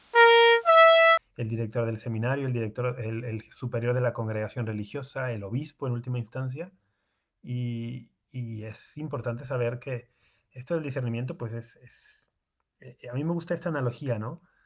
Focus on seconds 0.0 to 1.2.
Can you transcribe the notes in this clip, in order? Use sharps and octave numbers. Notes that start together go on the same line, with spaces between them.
A#4
E5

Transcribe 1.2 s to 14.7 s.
el director del seminario, el director, el, superior de la congregación religiosa, el obispo en última instancia. Y, es importante saber que esto del discernimiento, pues es, eh, a mí me gusta esta analogía, ¿no?